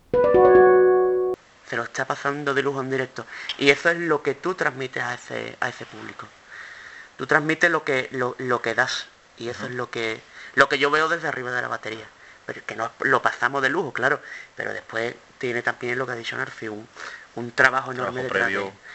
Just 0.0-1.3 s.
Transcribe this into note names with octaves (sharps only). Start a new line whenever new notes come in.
B4
D5
F#4
C#5
F#4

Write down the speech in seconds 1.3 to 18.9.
Se lo está pasando de lujo en directo. Y eso es lo que tú transmites a ese, a ese público. Tú transmites lo que, lo, que das. Y eso es lo que, lo que yo veo desde arriba de la batería pero que no lo pasamos de lujo, claro, pero después tiene también lo que ha dicho Narfi, un, un trabajo enorme de previo.